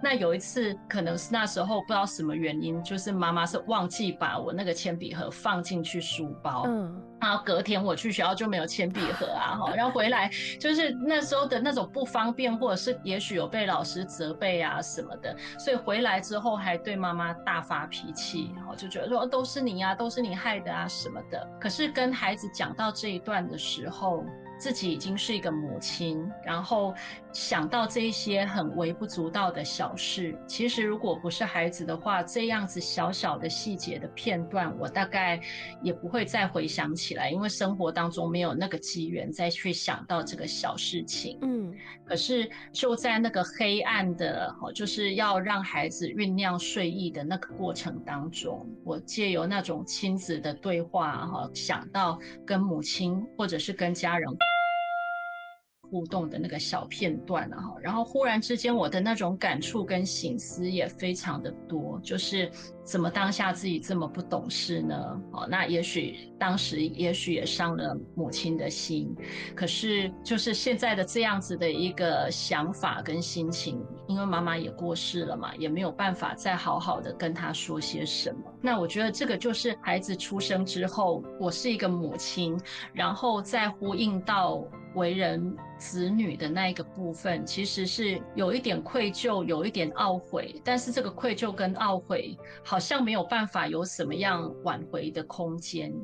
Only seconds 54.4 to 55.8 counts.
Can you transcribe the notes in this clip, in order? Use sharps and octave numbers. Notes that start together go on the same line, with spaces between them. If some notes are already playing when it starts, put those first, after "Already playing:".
F5